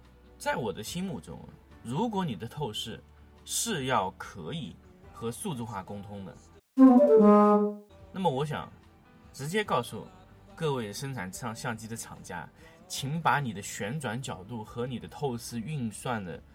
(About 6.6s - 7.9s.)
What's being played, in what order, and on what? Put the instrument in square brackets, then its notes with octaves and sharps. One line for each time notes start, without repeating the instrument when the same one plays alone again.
[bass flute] C4
B3
D5
A4
G#3